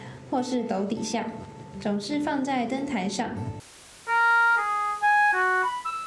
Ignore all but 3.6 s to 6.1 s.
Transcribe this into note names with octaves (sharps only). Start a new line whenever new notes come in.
A#4
G#4
G#5
F#4
B5
E6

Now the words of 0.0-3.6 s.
或是斗底下，总是放在灯台上，